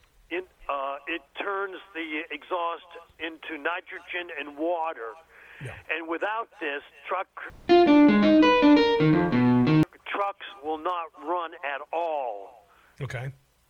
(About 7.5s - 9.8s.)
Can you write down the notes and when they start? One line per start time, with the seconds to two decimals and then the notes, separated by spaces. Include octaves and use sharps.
7.69 F4
7.87 D4
8.08 G#3
8.23 D#4
8.42 B4
8.62 D4
8.77 A#4
9.00 D#3
9.13 F2
9.32 B2
9.67 D#3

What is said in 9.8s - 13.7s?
trucks will not run at all. Okay.